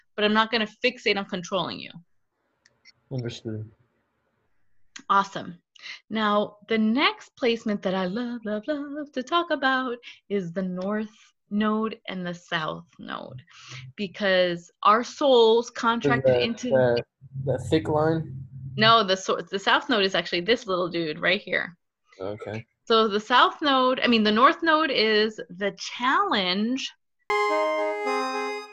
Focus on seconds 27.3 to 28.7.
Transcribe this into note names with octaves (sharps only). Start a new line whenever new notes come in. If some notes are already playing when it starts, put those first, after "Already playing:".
Already playing: G#4 C6
D#4
G#4
C4 D#6
G#4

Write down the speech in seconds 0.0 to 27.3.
but I'm not going to fixate on controlling you. Understood. Awesome. Now, the next placement that I love, love, love to talk about is the North Node and the South Node because our souls contracted into. that, that thick line. No, the, the South Node is actually this little dude right here. Okay. So the South Node, I mean, the North Node is the challenge